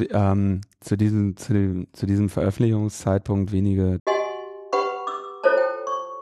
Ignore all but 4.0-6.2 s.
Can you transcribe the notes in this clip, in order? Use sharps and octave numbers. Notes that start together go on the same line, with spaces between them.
F#4 G4 D#5 F#5 G#5 C6
G4 B4 F#5 G5 B5 C#6
D6 E6
E4 F4 A4 C5 C#5 A5
G5
C#6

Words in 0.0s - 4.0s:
ähm, zu diesem zu dem zu diesem Veröffentlichungszeitpunkt wenige